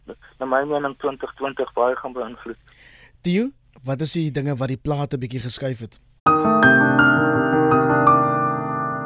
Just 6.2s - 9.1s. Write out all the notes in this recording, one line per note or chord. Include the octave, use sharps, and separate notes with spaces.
D#3 D#6
A3
C3 G6
D4
D4 F6
D#3
C3
D#3
C3 D#6
D4
D6